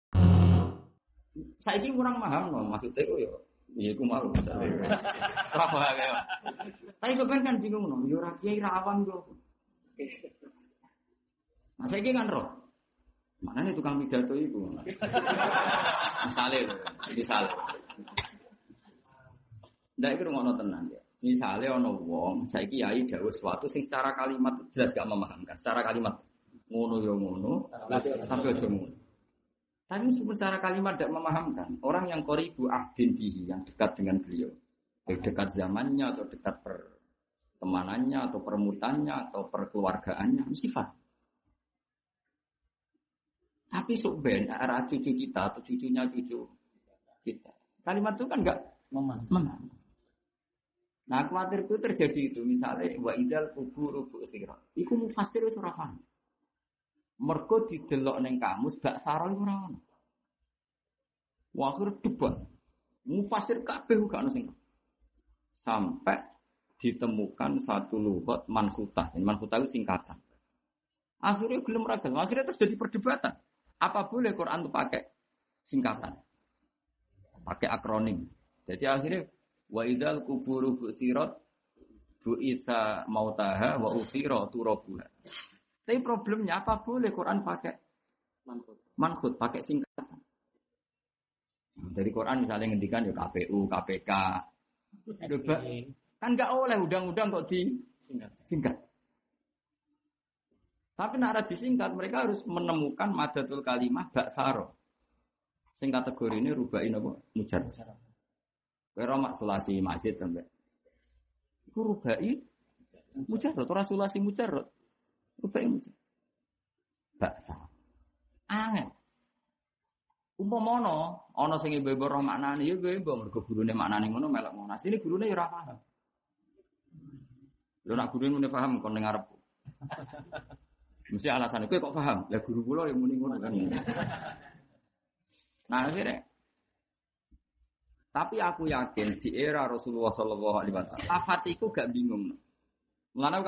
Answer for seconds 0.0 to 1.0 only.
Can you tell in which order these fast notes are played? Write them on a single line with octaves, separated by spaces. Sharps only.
F#2 F3 C3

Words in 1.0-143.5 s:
Saya ini kurang paham, maksudnya itu ya Iya, aku mau. Apa ya? Tapi sebenarnya kan bingung no, yo ra kiai ra awam yo. Nah, saya kan roh. Mana nih tukang pidato itu? misalnya, misalnya. Nggak itu ngono tenang ya. Misalnya ono wong, saya kiai jauh sesuatu sing secara kalimat jelas gak memahamkan. Secara kalimat ngono yo ngono, tapi aja ngono. Tapi meskipun secara kalimat tidak memahamkan, orang yang koribu ahdin bihi, yang dekat dengan beliau, baik dekat zamannya atau dekat pertemanannya atau permutannya atau perkeluargaannya, mesti faham. Tapi subben arah cucu kita atau cucunya cucu kita. Kalimat itu kan enggak memaham. Nah khawatir itu terjadi itu misalnya wa idal kubur rubu sirah. Iku mufasir surah paham. Mergo didelok neng kamus gak sarah ora ono. Wakhir debat. Mufasir kabeh gak ono sing. Sampai ditemukan satu lugat manhutah. Manhutah itu singkatan. Akhirnya belum ragal. Akhirnya terus jadi perdebatan. Apa boleh Quran itu pakai singkatan? Pakai akronim. Jadi akhirnya wa idal kuburu bu'sirat bu'isa mautaha wa usira turabuha. Tapi problemnya apa boleh Quran pakai manhut, manhut pakai singkatan. Dari Quran misalnya ngendikan ya KPU, KPK, Coba, kan nggak oleh undang-undang kok di singkat. Tapi nak disingkat mereka harus menemukan madatul kalimah saro. Sing kategori ini rubain apa? Mujar. Kira mak sulasi masjid sampai. Iku rubai mujarrad, ora sulasi mujarrad. Rubai mujar. Baksa. Angin. Umpamono ana sing ibu-ibu roh maknane ya ibu mergo gurune maknane ngono melok ngono. Asline gurune ya ora paham. Lho nak gurune muni paham kon ning arep. Mesti alasan kowe kok paham? Lah guru kula yang muni ngono kan. Nah akhirnya tapi aku yakin di era Rasulullah Shallallahu Alaihi Wasallam, afatiku gak bingung. Mulanya